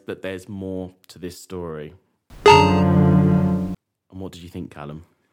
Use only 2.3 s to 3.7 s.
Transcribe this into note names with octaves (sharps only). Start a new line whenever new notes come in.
F#2 D3 F3 G#4 A5 A#5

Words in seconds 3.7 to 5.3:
And what did you think, Calum?